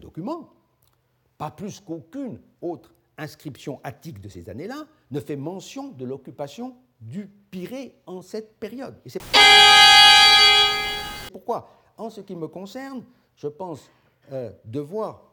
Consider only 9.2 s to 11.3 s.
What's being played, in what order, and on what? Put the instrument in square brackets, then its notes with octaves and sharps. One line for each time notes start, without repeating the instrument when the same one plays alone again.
[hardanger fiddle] G#4 G5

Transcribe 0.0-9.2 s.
document, pas plus qu'aucune autre inscription attique de ces années-là, ne fait mention de l'occupation du Pirée en cette période. Et c'est